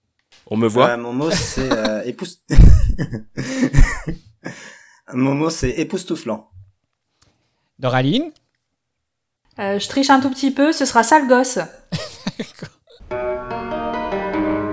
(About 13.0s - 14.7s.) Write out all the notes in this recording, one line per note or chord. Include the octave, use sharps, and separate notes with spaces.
B2
A#3
D#4
B4
G3
G#2